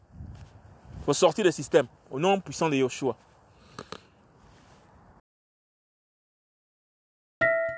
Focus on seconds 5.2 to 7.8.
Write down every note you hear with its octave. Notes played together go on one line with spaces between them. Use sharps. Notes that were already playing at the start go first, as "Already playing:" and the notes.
E5 F6 A#6 B6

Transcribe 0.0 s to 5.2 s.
Faut sortir du système au nom puissant de Yoshua.